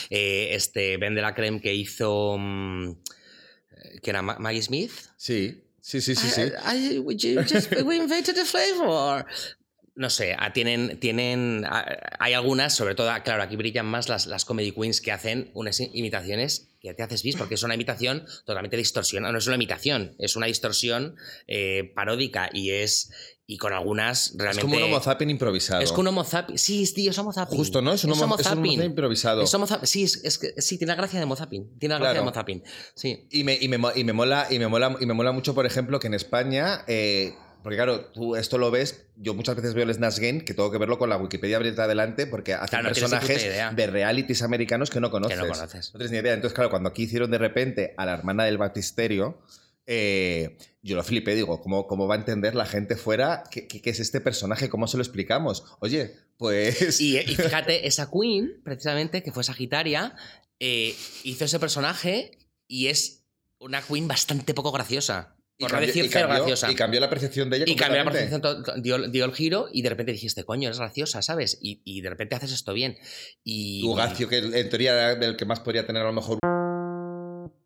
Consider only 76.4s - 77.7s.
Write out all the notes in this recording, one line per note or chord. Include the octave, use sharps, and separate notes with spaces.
F3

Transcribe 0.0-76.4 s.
Eh, este Ben de la Creme que hizo. mm, que era Ma- Maggie Smith. Sí, sí, sí, sí. sí. I- I- you just- we invented the flavor. No sé, ah, tienen, tienen, ah, hay algunas, sobre todo, ah, claro, aquí brillan más las, las comedy queens que hacen unas imitaciones que te haces bis, porque es una imitación totalmente distorsionada. No es una imitación, es una distorsión eh, paródica y es y con algunas Es realmente. como un homo zapping improvisado. Es como un homo zapping. Sí, tío, es homo zapping. Justo, ¿no? Es un homo- es un homo zapping improvisado. Es homo zapping. Sí, es, es que- sí, tiene la gracia de homo zapping. Tiene la gracia Claro. de homo zapping. Sí. Y me, y me y me mola, y me mola, y me mola mucho, por ejemplo, que en España. eh, porque claro, tú esto lo ves, yo muchas veces veo el Snatch Game, que tengo que verlo con la Wikipedia abierta adelante, porque hacen Claro, no personajes de realities americanos que no conoces. Que no conoces. No tienes ni idea. Entonces, claro, cuando aquí hicieron de repente a la hermana del baptisterio, eh, yo lo flipé, digo, ¿cómo, ¿cómo va a entender la gente fuera qué, qué- qué es este personaje? ¿Cómo se lo explicamos? Oye, pues... Y, y fíjate, esa Queen, precisamente, que fue Sagitaria, eh, hizo ese personaje y es una Queen bastante poco graciosa. Por no decir y cambió- graciosa. y cambió la percepción de ella Y cambió la percepción, dio, dio el giro y de repente dijiste, coño, eres graciosa, ¿sabes? Y, y de repente haces esto bien. Y, Tu Gacio, que en teoría era del que más podría tener a lo mejor